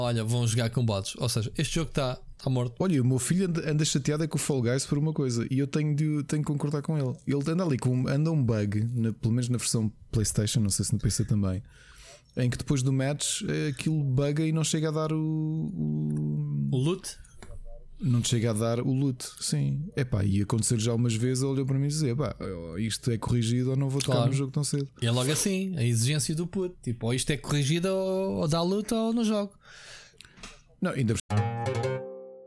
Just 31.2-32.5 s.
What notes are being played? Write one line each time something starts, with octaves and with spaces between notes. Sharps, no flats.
G#2
A#2
C3
A#2
C3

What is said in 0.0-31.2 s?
olha, vão jogar com bots. Ou seja, este jogo está Está morto. Olha, o meu filho anda, anda chateado é com o Fall Guys por uma coisa e eu tenho de, tenho de concordar com ele. Ele anda ali com anda um bug, na, pelo menos na versão PlayStation, não sei se no PC também, em que depois do match eh, aquilo buga e não chega a dar o, o, O loot? não chega a dar o loot. Sim, epá, e aconteceu já umas vezes. Ele olhou para mim e dizia: pá, isto é corrigido ou não vou tocar Claro. no jogo tão cedo. E é logo assim, a exigência do puto. Tipo, ou isto é corrigido ou, ou dá luta ou não jogo. Não, ainda por